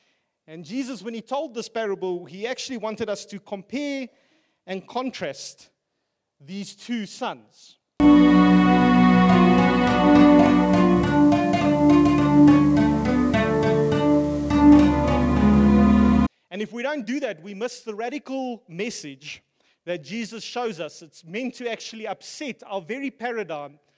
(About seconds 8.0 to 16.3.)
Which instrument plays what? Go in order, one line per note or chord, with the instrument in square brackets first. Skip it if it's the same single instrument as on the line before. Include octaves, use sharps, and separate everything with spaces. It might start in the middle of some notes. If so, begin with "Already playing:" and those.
Already playing: [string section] B1 B2 F#3 B3 F#4 [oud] D4
[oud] F4
C#4
D4
D4
F4
D4
F4
[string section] D2 D3 F3 [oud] D4
[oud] F4
F4
D4
F4
F4
D4
C#4
A3
B3
A3
A3
D4
[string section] D2 C#3 F3 B3 F4 [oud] D4
[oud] C#4
D4
C#4
G#3